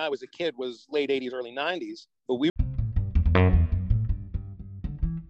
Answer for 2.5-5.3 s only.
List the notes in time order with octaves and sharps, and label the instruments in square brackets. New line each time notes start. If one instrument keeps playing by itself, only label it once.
[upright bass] C3
A2
G2
E2
E2
F#2
E2
F#2
A2
G2
G2
G2
D3
E3